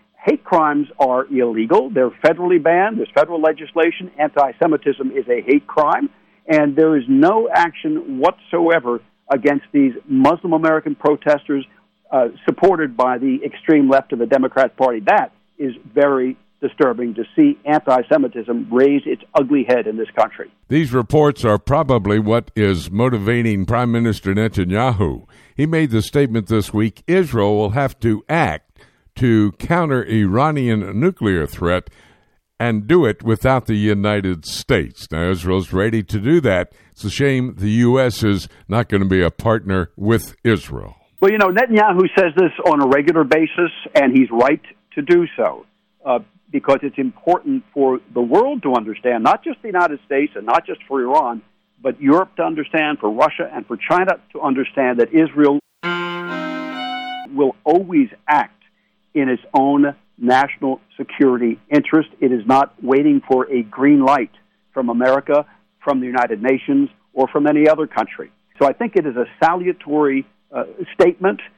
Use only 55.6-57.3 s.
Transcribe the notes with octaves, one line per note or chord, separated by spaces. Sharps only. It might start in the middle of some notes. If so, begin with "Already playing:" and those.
F3
C4 D#4
F#5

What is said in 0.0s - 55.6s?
Hate crimes are illegal; they're federally banned. There's federal legislation. Anti-Semitism is a hate crime, and there is no action whatsoever against these Muslim American protesters uh, supported by the extreme left of the Democrat Party. That is very disturbing to see anti Semitism raise its ugly head in this country. These reports are probably what is motivating Prime Minister Netanyahu. He made the statement this week Israel will have to act to counter Iranian nuclear threat and do it without the United States. Now, Israel's ready to do that. It's a shame the U.S. is not going to be a partner with Israel. Well, you know, Netanyahu says this on a regular basis, and he's right to do so. Uh, because it's important for the world to understand, not just the United States and not just for Iran, but Europe to understand, for Russia and for China to understand that Israel